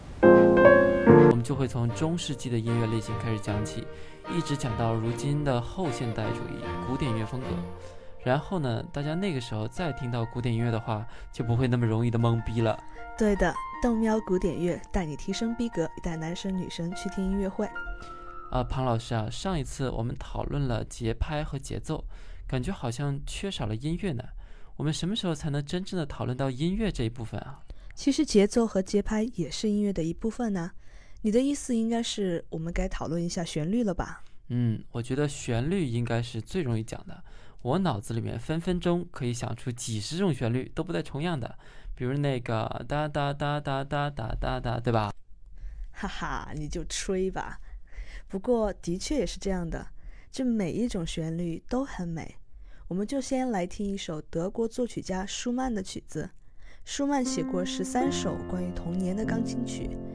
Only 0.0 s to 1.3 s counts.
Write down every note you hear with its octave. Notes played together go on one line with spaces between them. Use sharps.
A#2 F3 G#3 C4 C5
C5
C#5
D3 F3 A#3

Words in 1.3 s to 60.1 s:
我们就会从中世纪的音乐类型开始讲起，一直讲到如今的后现代主义古典乐风格。然后呢，大家那个时候再听到古典音乐的话，就不会那么容易的懵逼了。对的，豆喵古典乐带你提升逼格，带男生女生去听音乐会。啊，庞老师啊，上一次我们讨论了节拍和节奏。感觉好像缺少了音乐呢。我们什么时候才能真正的讨论到音乐这一部分啊？其实节奏和节拍也是音乐的一部分呢。你的意思应该是我们该讨论一下旋律了吧？嗯，我觉得旋律应该是最容易讲的。我脑子里面分分钟可以想出几十种旋律都不带重样的，比如那个哒哒哒哒哒哒哒哒，对吧？哈哈，你就吹吧。不过的确也是这样的，这每一种旋律都很美。我们就先来听一首德国作曲家舒曼的曲子。舒曼写过十三首关于童年的钢琴曲，